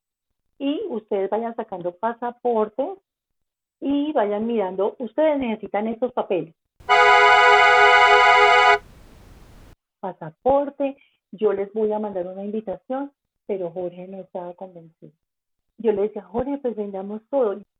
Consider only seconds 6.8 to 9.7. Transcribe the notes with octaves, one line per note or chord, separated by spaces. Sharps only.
G#4 B4 F5 F#5 B5 F#6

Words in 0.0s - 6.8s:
y ustedes vayan sacando pasaportes y vayan mirando, ustedes necesitan estos papeles,